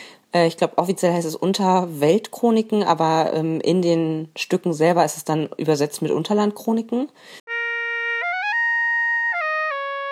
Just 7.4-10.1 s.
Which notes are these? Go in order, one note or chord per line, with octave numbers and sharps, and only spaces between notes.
A#4
F5
F#5
G#5
A#5
F5
D#5
C#5